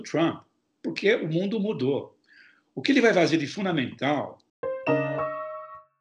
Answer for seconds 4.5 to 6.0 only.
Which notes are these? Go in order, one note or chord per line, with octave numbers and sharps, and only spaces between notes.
C5
C#3 D4 A#4 D#5 E7
D#5 C#6 E6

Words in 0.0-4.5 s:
Trump, porque o mundo mudou. O que ele vai fazer de fundamental,